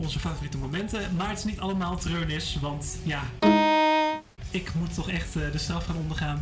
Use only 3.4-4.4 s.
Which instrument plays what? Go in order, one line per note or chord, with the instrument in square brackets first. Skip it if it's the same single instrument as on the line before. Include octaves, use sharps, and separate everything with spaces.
[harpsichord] G#3 E4 [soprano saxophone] D#4